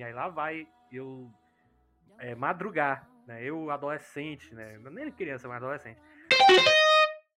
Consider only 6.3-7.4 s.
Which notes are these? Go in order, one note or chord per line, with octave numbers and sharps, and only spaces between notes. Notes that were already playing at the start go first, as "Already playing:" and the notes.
C5
G5
F#4
C5
D#5